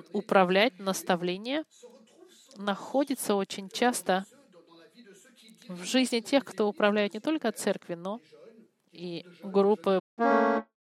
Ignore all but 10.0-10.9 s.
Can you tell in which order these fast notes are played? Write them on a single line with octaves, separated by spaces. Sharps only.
A#3 C#4 A3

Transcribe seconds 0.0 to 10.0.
управлять, наставление находится очень часто в жизни тех, кто управляет не только церкви, но и группы